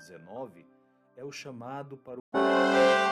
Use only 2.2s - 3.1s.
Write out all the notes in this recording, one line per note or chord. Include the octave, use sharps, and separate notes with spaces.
G3 A3 C#4 C5 F#5
G4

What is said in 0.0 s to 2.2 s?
19, é o chamado para